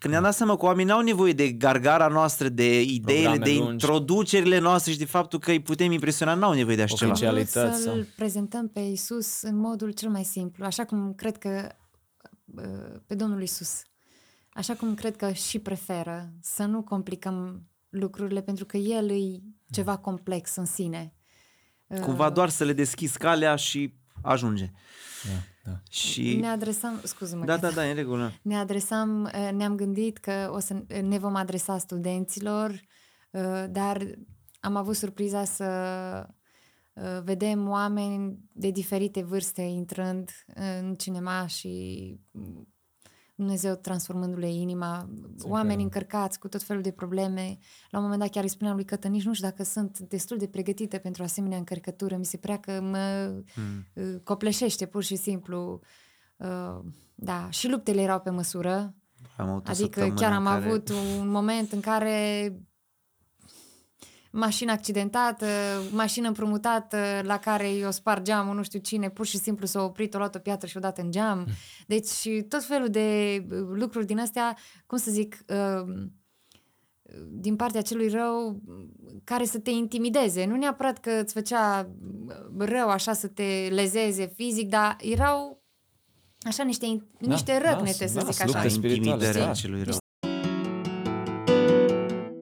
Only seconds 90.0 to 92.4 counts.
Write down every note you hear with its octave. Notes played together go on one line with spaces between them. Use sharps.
F#3 C#4 E4
F#3
A2
F#3
A2
A2
F#3 B3 D4
F#3
A2
A2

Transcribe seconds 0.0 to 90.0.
Când ne-am dat seama că oamenii au nevoie de gargara noastră, de ideile, Programe de lungi. introducerile noastre și de faptul că îi putem impresiona, n-au nevoie de așa ceva. Să-L prezentăm pe Isus în modul cel mai simplu, așa cum cred că uh, pe Domnul Isus. Așa cum cred că și preferă să nu complicăm lucrurile pentru că El e ceva complex în sine. Cumva doar să le deschizi calea și ajunge. Da, da. Și... Ne adresam, scuză-mă. Da, da, da, în regulă. Ne adresam, eh, ne-am gândit că o să ne vom adresa studenților, eh, dar am avut surpriza să eh, vedem oameni de diferite vârste intrând în cinema și Dumnezeu transformându-le inima, Sim, oameni încărcați cu tot felul de probleme. La un moment dat chiar îi spuneam lui Cătă, nici nu știu dacă sunt destul de pregătite pentru asemenea încărcătură. Mi se prea că mă hmm. copleșește pur și simplu. Uh, da, și luptele erau pe măsură. Am adică chiar am care... avut un moment în care mașină accidentată, mașină împrumutată la care i-o spar geamul, nu știu cine, pur și simplu s-a oprit, o luat o piatră și o dat în geam. Deci tot felul de lucruri din astea, cum să zic, uh, din partea celui rău care să te intimideze. Nu neapărat că îți făcea rău așa să te lezeze fizic, dar erau așa niște, da, niște răgnete, da, să da, zic așa. Intimidări celui rău.